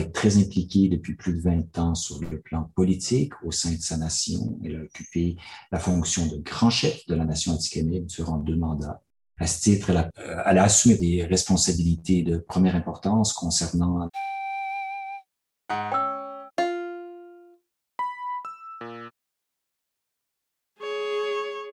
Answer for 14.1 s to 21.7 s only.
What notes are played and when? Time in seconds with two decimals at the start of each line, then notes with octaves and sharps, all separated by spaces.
14.14 G5
15.69 G#2 F#5
15.92 C#4 G5 E6
16.58 F4
17.99 B5
18.45 E6
18.81 A#2
20.79 G#4 C#5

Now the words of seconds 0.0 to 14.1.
est très impliquée depuis plus de 20 ans sur le plan politique au sein de sa nation. Elle a occupé la fonction de grand chef de la nation atikamekw durant deux mandats. À ce titre, elle a, euh, elle a, assumé des responsabilités de première importance concernant